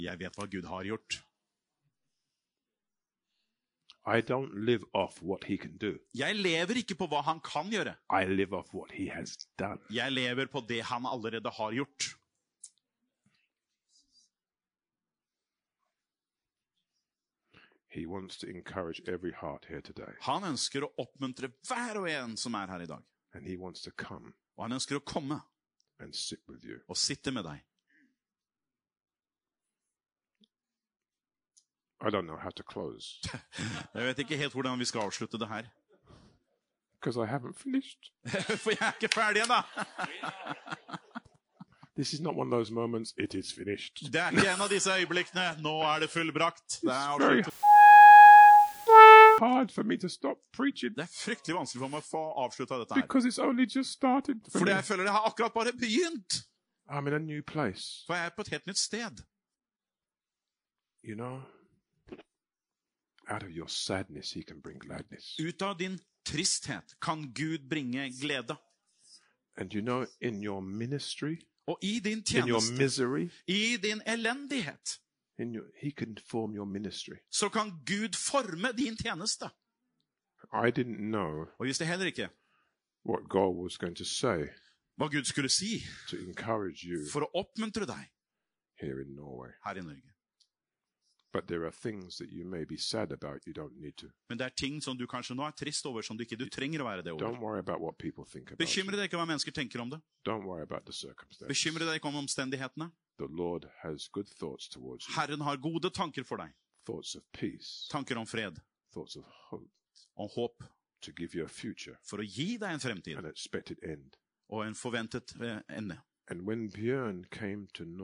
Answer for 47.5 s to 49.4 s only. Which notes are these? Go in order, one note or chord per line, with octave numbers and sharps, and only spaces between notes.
G#5
A4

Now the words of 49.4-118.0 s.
hard for me to stop preaching det er fryktelig vanskelig for meg å få avslutta dette her. because it's only just started for Fordi me. jeg føler det har akkurat bare begynt. I'm in a new place. For jeg er på et helt nytt sted. You know, out of your sadness, he can bring gladness. Ut av din tristhet kan Gud bringe glede. And you know, in your ministry, Og i din in your tjeneste, misery, i din elendighet, in your, he can form your ministry. så kan Gud forme din tjeneste. I didn't know Og visste heller ikke what God was going to say hva Gud skulle si to encourage you for å oppmuntre deg here in Norway. her i Norge. But there are things that you may be sad about you don't need to. Men det er ting som du kanskje nå er trist over, som du ikke du trenger å være det over. Don't worry about what people think about Bekymre deg ikke hva mennesker tenker om det. Don't worry about the circumstances. Bekymre deg ikke om omstendighetene. The Lord has good thoughts towards you. Herren har gode tanker for deg. Thoughts of peace, Tanker om fred, thoughts of hope, om håp, to give you a future, for å gi deg en fremtid an expected end. og en forventet eh, ende. And when Björn came to